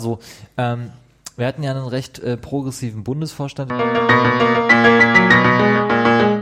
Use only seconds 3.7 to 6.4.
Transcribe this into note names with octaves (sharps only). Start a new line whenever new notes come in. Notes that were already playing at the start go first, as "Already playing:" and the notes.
Already playing: B2
A#3
A#3
B2 A#6
B2
A#3
A#3
A#2 B6
A#3 G#6
A#2 B6
F#3 B6
B2 A#6
B2
G#3
G#3
A#2
A#2
G#3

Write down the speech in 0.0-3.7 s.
so, ähm, wir hatten ja einen recht äh, progressiven Bundesvorstand